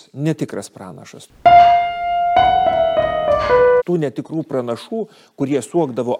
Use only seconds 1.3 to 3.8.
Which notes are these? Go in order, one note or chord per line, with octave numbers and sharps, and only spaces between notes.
F5
F#5
E5
D#5
D5
B4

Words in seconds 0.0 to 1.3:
netikras pranašas.